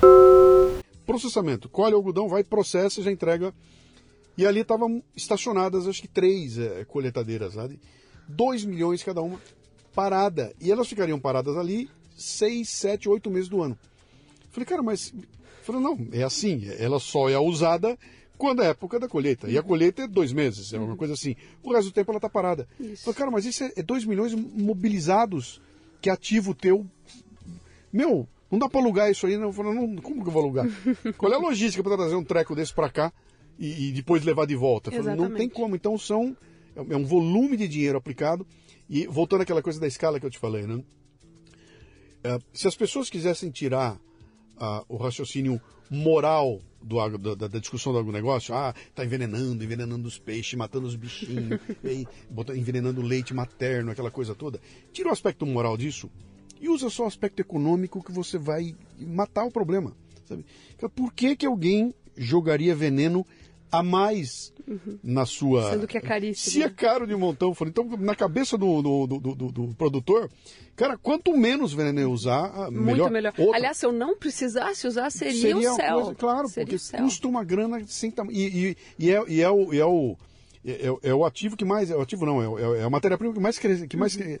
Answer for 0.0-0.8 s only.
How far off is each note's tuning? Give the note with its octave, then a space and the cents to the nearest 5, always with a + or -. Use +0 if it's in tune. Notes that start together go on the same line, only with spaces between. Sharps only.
F#4 +10 C5 +0 E6 +0